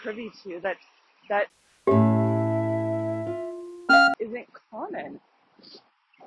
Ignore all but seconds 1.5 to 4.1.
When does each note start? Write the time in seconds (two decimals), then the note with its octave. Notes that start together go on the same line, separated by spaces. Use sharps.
1.87 A2 C#4 G4 E5
3.27 F4
3.89 C#4 F5 F6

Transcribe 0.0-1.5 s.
privy to that, that